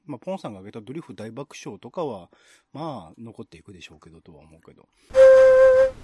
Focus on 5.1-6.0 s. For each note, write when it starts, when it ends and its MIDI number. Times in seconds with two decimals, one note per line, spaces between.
5.15 5.81 72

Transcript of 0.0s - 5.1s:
まあポンさんが挙げたドリフ大爆笑とかは、まあ残っていくでしょうけどとは思うけど、